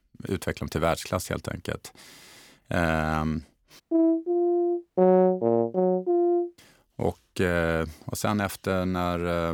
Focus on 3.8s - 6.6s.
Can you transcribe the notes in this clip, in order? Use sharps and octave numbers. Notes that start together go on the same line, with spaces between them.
E4
F4
F#3
A#2
F#3
F4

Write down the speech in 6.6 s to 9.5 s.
och, och sen efter när